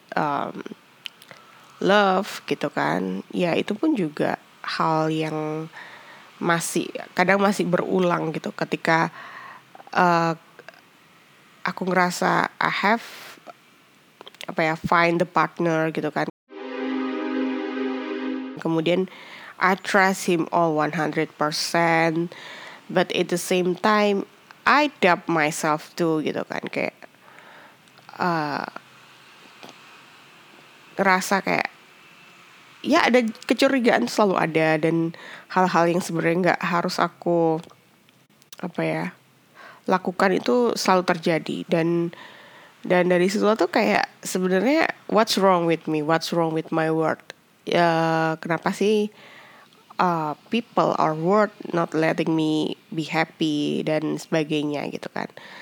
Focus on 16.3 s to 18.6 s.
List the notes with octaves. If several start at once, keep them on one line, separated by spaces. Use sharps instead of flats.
C4 D#4 G4 G#4 B4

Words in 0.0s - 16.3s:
um, love gitu kan ya itu pun juga hal yang masih kadang masih berulang gitu. Ketika uh, aku ngerasa I have apa ya find the partner gitu kan.